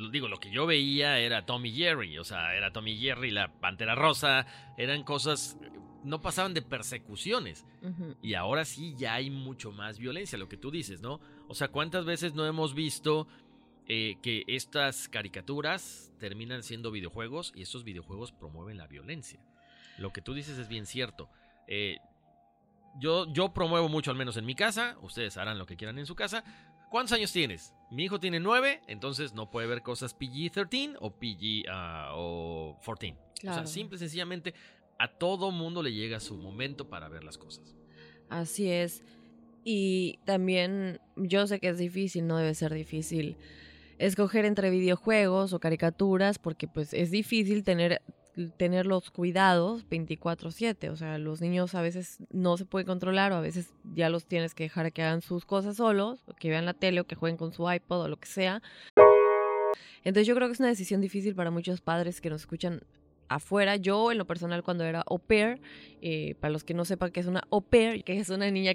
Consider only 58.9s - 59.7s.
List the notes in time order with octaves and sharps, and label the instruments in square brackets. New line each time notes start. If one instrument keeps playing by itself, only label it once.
[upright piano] G#4 B4 D#5 A#5 C#6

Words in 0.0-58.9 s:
Digo, lo que yo veía era Tommy Jerry, o sea, era Tommy Jerry, la Pantera Rosa, eran cosas no pasaban de persecuciones. Y ahora sí ya hay mucho más violencia, lo que tú dices, ¿no? O sea, ¿cuántas veces no hemos visto eh, que estas caricaturas terminan siendo videojuegos y estos videojuegos promueven la violencia. Lo que tú dices es bien cierto. Eh, yo, yo promuevo mucho, al menos en mi casa. Ustedes harán lo que quieran en su casa. ¿Cuántos años tienes? Mi hijo tiene 9, entonces no puede ver cosas PG-13 o PG ah, o 14. O sea, simple y sencillamente a todo mundo le llega su momento para ver las cosas. Así es. Y también yo sé que es difícil, no debe ser difícil escoger entre videojuegos o caricaturas porque pues es difícil tener tener los cuidados 24/7, o sea, los niños a veces no se pueden controlar o a veces ya los tienes que dejar que hagan sus cosas solos, o que vean la tele o que jueguen con su iPod o lo que sea.